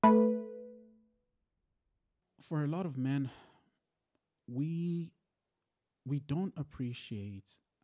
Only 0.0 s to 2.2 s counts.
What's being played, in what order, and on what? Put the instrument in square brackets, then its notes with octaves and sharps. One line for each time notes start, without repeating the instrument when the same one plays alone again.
[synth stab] A3 B4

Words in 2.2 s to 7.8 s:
for a lot of men, we we don't appreciate,